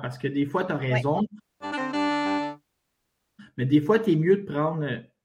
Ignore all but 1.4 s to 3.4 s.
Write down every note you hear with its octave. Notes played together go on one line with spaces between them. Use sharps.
G2 D4
D4
D3 C4
G2 D4
D3
G2
D3